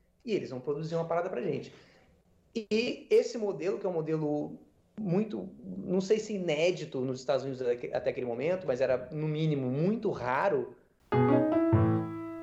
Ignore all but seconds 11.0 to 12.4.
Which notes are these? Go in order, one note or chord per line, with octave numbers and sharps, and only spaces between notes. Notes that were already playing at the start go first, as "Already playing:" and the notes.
B2 G#4
C#4
D#4
E4
A2 E3